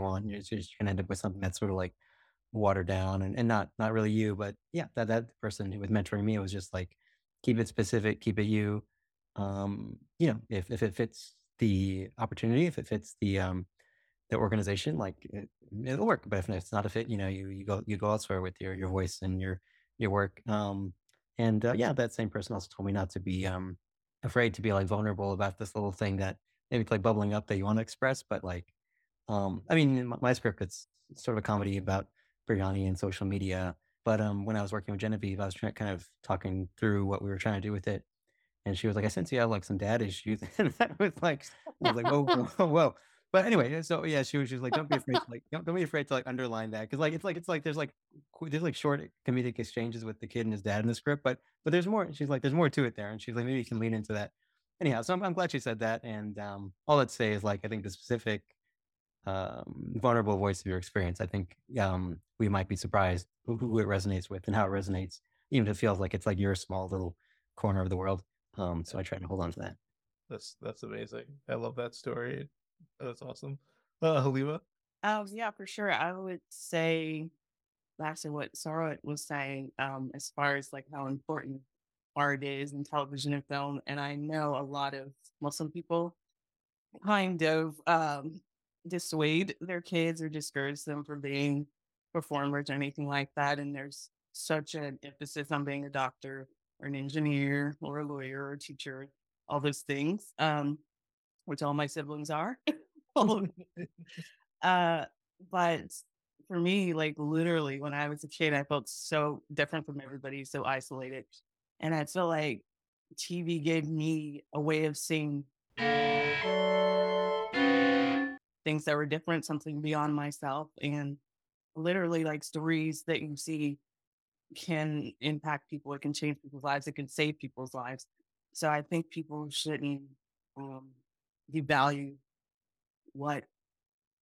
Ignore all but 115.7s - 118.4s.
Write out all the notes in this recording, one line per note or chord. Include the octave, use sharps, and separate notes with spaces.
D3 A#3 E4 A#4
F#3 A4 D5 E5 C6
C4 C#4 D#4 F4 F#4 B4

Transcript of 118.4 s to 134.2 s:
things that were different, something beyond myself. And literally, like stories that you see can impact people, it can change people's lives, it can save people's lives. So I think people shouldn't um, devalue what